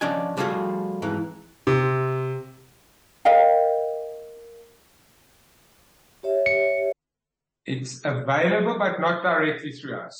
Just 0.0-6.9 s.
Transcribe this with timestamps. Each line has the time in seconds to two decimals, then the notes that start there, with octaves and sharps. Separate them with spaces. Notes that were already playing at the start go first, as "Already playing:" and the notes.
0.01 F3 C#4 D4 D5 D#5 G#5
0.37 F3 G3 A3 F4 F#4 G#4
1.02 F2 G#2 E3
1.67 C3
3.25 A#4 D#5 F5 G5
6.23 G4 C#5 E5
6.46 C#7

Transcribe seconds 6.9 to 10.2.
It's available, but not directly through us.